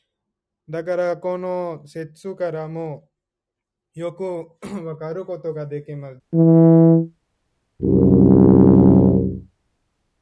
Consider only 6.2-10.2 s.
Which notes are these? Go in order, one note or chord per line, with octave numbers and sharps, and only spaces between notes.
E3
C2 F#2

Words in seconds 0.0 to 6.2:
だからこの説からもよく わかることができます。